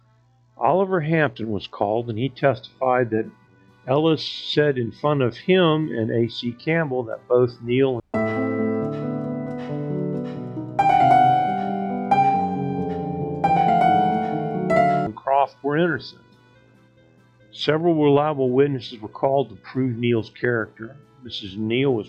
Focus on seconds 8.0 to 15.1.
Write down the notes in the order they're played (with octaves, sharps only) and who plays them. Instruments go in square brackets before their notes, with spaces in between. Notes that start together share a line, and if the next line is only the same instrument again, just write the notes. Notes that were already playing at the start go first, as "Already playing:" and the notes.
[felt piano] A2 [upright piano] E5
[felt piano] C4
A3
D3
B3
B3
B3
D3
F#3
B3
B2
D#4
[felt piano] D#3 [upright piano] G5
[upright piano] F#5
[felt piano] C3 [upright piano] F5
[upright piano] F#5
[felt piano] C3
G3
G3
B3
[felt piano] C#3 [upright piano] G5
[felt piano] F#2
C#3
F2
D3
F3
[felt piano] E3 [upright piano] G5
[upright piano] F#5
[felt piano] A3 [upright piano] F5
[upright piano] F#5
[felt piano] G#2
A3
D#3
F#3
[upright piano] E5
[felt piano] D3 [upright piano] F5